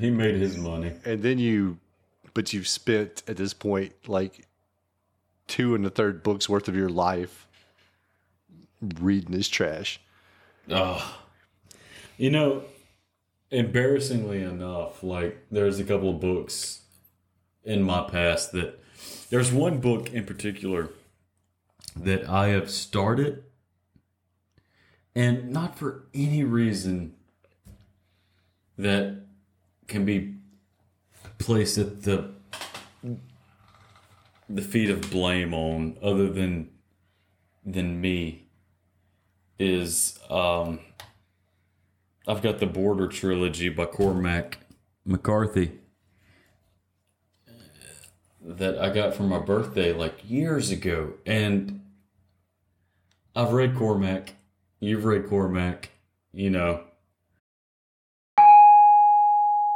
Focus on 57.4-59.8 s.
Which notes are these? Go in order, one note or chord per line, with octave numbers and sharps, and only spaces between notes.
G#5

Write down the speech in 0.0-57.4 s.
He made his money. And then you, but you've spent at this point like two and a third books worth of your life reading this trash. Oh. You know, embarrassingly enough, like there's a couple of books in my past that there's one book in particular that I have started and not for any reason that can be placed at the the feet of blame on other than than me is um I've got the Border trilogy by Cormac McCarthy that I got for my birthday like years ago and I've read Cormac you've read Cormac you know